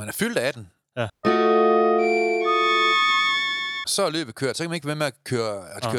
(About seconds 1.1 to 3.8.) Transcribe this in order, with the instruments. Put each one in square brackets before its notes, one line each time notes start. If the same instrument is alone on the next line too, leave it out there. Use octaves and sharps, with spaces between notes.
[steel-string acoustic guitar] A3 F4 F#4 [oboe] D#5
[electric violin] D7
[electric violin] C#6 A6 [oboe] D#6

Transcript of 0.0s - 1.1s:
Man er fyldt af 18. Ja.